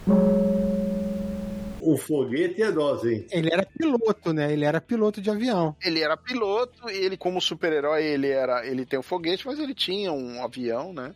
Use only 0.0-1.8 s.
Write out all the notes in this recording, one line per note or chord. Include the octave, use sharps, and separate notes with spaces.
F#3 G#3 C#5